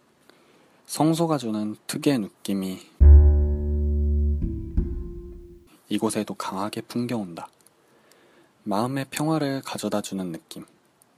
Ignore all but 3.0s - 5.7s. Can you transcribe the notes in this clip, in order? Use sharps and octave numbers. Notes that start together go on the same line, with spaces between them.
D2
E4
F4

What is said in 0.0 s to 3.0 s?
성소가 주는 특유의 느낌이